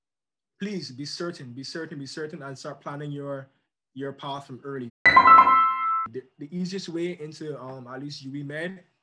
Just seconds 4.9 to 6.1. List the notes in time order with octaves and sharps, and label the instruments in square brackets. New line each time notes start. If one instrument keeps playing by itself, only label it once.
[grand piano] B6
C6
E6
C6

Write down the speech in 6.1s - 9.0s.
The, the easiest way into um at least UWI Med,